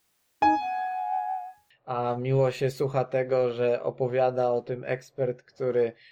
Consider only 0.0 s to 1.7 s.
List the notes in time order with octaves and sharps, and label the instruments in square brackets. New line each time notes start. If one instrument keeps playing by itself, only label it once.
[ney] D#4 [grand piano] G#5
[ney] F#5